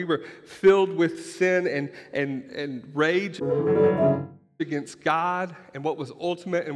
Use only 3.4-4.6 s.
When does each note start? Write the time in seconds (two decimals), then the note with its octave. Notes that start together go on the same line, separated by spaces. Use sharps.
3.41 C#3 B4
3.49 D3
3.52 A4
3.58 E3
3.63 F#3 A4
3.75 G3 A4
3.83 F#3
3.92 D3
3.98 C#3 E5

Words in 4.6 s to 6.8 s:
against God and what was ultimate and